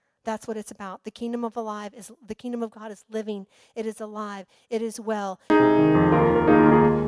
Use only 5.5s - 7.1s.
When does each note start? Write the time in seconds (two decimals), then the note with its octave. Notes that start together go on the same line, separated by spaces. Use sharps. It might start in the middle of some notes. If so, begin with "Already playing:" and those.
Already playing: G#3 D#4 G#4
5.60 C3
5.78 D#3
5.95 F2
6.12 D#2 F4 A#4
6.30 D#3
6.36 A#4
6.48 A#3 D#4 G#4
6.59 F4
6.65 D#2
6.71 D#4 G#4
6.83 G#3